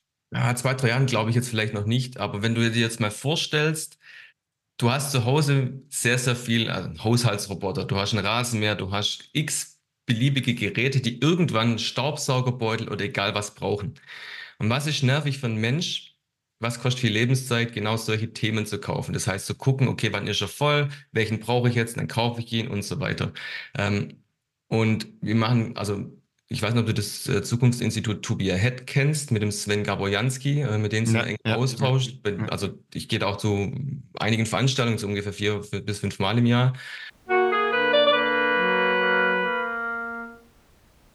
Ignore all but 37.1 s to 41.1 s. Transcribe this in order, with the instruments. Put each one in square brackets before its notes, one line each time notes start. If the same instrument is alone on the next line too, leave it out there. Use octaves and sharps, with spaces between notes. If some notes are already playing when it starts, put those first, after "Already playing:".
[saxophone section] A#3 F#4
G#4
D3 B4
D5
D5
A#3 B4
F#3
A#3
A#3